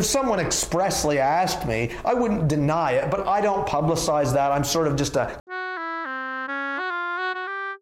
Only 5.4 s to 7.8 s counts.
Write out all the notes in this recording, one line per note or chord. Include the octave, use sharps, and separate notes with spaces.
F#4
E4
C4
C#4
F#4
F4
F#4
F#4
G4